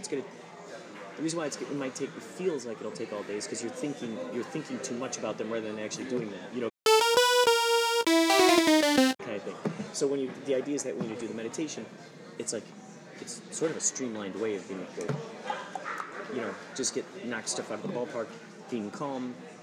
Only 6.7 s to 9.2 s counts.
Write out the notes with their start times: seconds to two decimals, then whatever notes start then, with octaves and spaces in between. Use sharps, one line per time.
6.86 A4
7.01 A#4
7.17 B4
7.47 A#4
8.07 E4
8.30 G4
8.39 F#4
8.49 F4
8.58 E4
8.67 D#4
8.83 D4
8.98 C4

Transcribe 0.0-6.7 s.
It's going to the reason why it's, it might take it feels like it'll take all days because you're thinking you're thinking too much about them rather than actually doing them you know